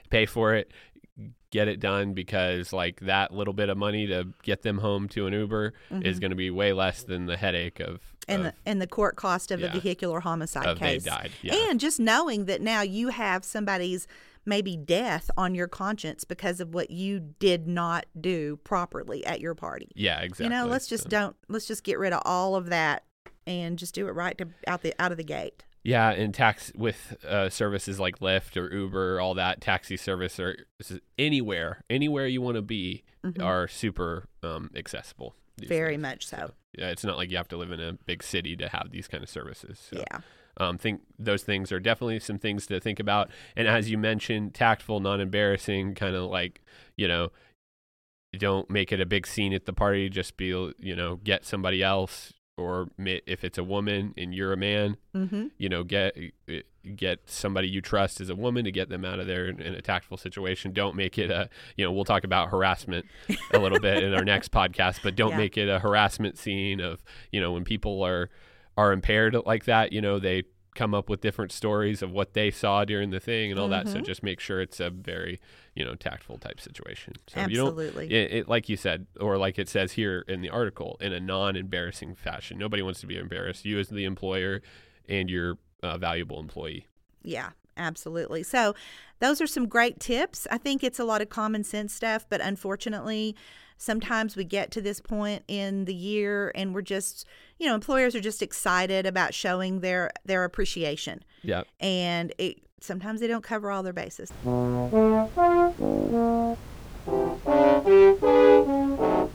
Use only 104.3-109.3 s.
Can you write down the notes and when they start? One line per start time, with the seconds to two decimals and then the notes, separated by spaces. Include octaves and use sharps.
104.44 B2
104.91 A3
105.37 F4
105.77 G#1
106.10 A#3
107.07 C3 E3 F3 G4
107.46 C#3 D4
107.85 G3 G4
108.23 D4 G#4 B4
108.66 C#4
108.98 D2 C3 F#3 D#4 A4